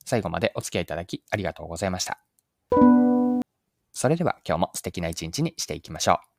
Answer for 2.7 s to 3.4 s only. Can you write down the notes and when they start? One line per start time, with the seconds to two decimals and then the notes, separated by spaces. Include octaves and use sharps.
2.72 B4
2.77 D4
2.81 B3